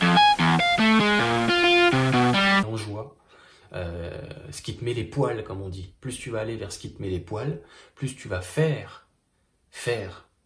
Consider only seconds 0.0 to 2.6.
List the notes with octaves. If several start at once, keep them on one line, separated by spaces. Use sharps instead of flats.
F2
G#5
E2
F5
A3
G#3
A#2
F4
F4
C3
B2
G3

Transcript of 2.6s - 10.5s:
en joie, euh, ce qui te met les poils, comme on dit. Plus tu vas aller vers ce qui te met les poils, plus tu vas faire, faire,